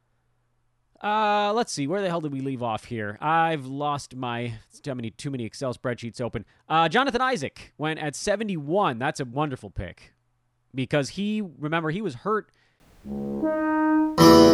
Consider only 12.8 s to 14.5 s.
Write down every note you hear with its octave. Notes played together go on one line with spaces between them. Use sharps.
C#2
D#4
F#1 E2 E3 G3 D6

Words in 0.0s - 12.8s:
Uh, let's see. Where the hell did we leave off here? I've lost my too many too many Excel spreadsheets open. Uh, Jonathan Isaac went at 71. That's a wonderful pick because he remember he was hurt